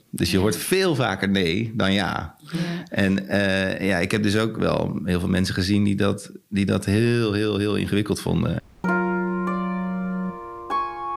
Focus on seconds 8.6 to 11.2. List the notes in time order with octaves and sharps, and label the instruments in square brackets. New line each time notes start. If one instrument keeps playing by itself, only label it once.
[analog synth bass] F#3 [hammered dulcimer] F4 A#4
[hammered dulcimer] D5
G#5 C#6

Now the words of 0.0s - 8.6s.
Dus je hoort veel vaker nee dan ja. Ja. En eh, ja, ik heb dus ook wel heel veel mensen gezien die dat, die dat heel, heel, heel ingewikkeld vonden.